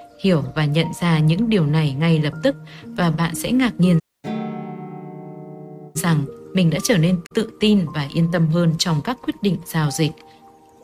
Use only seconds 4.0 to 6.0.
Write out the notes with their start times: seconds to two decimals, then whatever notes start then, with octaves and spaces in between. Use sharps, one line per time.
4.24 D3 D#3 F#3 A3 G4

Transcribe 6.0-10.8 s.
rằng mình đã trở nên tự tin và yên tâm hơn trong các quyết định giao dịch.